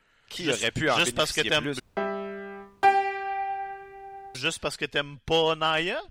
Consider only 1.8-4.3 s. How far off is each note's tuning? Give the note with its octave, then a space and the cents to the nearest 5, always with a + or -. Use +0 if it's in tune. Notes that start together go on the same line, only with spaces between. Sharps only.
G3 +20 E5 +0
G4 +0 G5 +20